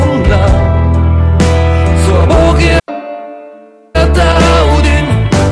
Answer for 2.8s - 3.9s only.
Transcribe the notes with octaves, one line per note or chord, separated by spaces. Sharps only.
A3 D4 D#4 F5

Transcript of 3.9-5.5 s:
头顶